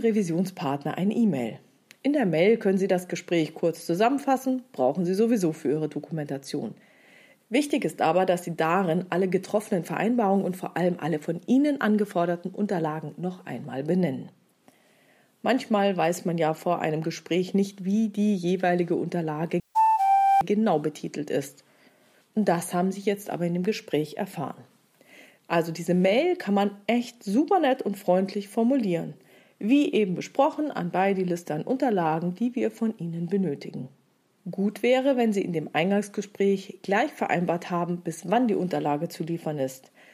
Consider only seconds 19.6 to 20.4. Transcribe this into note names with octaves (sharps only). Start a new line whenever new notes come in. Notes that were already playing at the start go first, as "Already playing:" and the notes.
A5
G5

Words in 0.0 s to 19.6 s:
Revisionspartner eine E-Mail. In der Mail können Sie das Gespräch kurz zusammenfassen, brauchen Sie sowieso für Ihre Dokumentation. Wichtig ist aber, dass Sie darin alle getroffenen Vereinbarungen und vor allem alle von Ihnen angeforderten Unterlagen noch einmal benennen. Manchmal weiß man ja vor einem Gespräch nicht, wie die jeweilige Unterlage